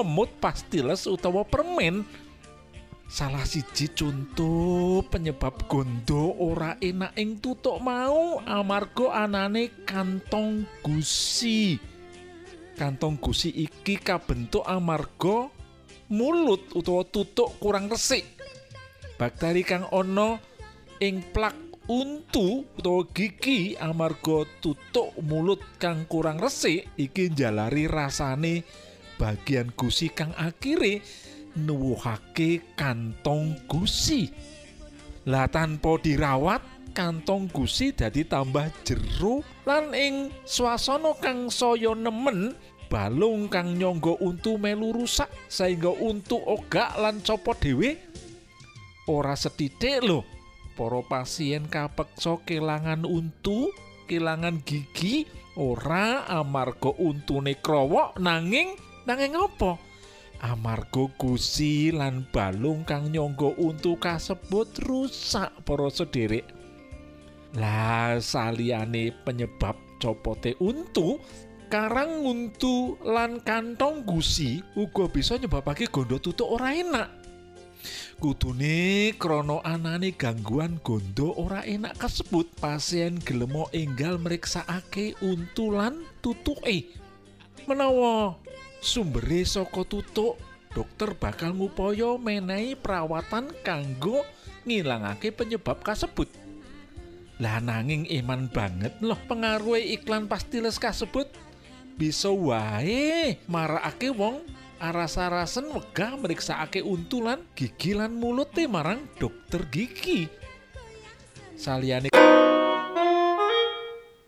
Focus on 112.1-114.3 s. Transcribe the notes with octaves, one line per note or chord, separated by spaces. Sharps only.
F3 B3 D#4 F#4
F4
G#4
A#4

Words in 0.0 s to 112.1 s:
ngemut pastiles utawa permen salah siji contoh penyebab gondo ora enak ing tutuk mau amarga anane kantong gusi. Kantong gusi iki kabentuk amarga mulut utawa tutuk kurang resik. Bakteri kang ana ing plak untu utawa gigi amarga tutuk mulut kang kurang resik iki njalari rasane bagian gusi kang akhire nuwuhake kantong gusi. Lah tanpa dirawat, kantong gusi dadi tambah jero lan ing swasana kang saya nemen balung kang nyangga untu melu rusak sehingga untu ogak lan copot dhewe ora sethithik lho para pasien kapeksa kelangan untu kelangan gigi ora amarga untune krowok nanging nanging apa amarga gusi lan balung kang nyangga untu kasebut rusak para sederek. Lah saliyane penyebab copote untu karang untu lan kantong gusi uga bisa nyebabake gondo tutuk ora enak. Kudune krana anane gangguan gondo ora enak kasebut pasien gelemo enggal meriksakake untu lan tutuke. Menawa sumbere saka tutuk dokter bakal ngupaya menehi perawatan kanggo ngilangake penyebab kasebut. Lah nanging iman banget loh pengaruh iklan pastiles kasebut. Bisa wae marakake wong aras-arasen wegah meriksakake untulan gigi lan mulute marang dokter gigi. Saliyane